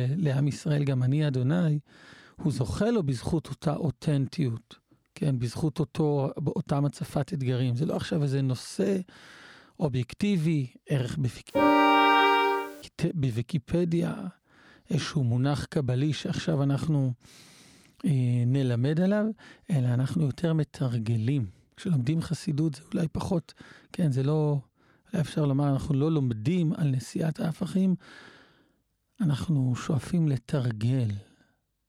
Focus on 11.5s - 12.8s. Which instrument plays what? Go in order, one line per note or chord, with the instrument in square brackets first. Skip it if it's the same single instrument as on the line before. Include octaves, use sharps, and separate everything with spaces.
[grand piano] D4 C#5 [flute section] G4 [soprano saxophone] A#4